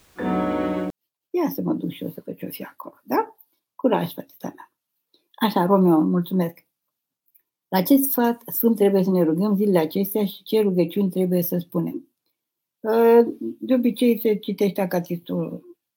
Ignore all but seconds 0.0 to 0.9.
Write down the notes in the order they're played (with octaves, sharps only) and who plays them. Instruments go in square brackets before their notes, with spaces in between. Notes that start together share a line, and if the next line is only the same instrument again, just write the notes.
[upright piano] D2 B3 A6 [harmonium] G2 D#4 [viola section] F#3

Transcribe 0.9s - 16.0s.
Ia să mă duc și eu să văd ce-o fi acolo, da? Curaj, fătăta mea. Așa, Romeo, mulțumesc. La ce sfat sfânt trebuie să ne rugăm zilele acestea și ce rugăciuni trebuie să spunem? Ă, de obicei se citește acatistul